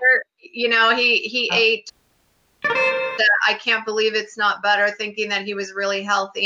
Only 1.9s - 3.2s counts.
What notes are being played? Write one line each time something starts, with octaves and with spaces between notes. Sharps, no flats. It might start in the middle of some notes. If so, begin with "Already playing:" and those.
D5
A#4
C5